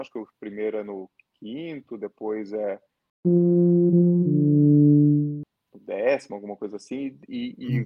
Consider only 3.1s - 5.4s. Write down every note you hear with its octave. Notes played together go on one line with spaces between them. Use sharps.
F3
F3
D3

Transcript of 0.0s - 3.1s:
Acho que o primeiro é no quinto, depois é